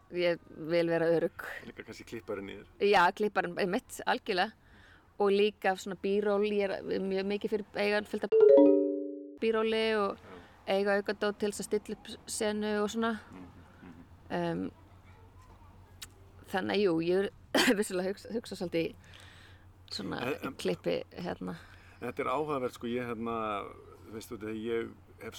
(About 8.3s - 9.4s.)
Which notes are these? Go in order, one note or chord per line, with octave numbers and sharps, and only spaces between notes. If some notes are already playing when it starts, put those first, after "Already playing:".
A4
G#4
C#5
D4
G4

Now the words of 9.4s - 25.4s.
bíróli og eiga aukadót til þess að stilla upp senu og svona. Um, þannig að jú, ég er vissulega hugsa, hugsa svolítið í svona klippi hérna. Þetta er áhugavert sko, ég hérna, veistu þetta, ég hef